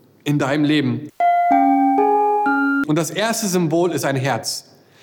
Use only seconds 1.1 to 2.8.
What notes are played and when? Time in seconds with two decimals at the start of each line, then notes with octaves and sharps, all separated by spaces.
1.20 F5
1.51 C#4 G5
1.98 G#4 G#5
2.46 C#4 F6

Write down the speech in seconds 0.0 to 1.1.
in deinem Leben.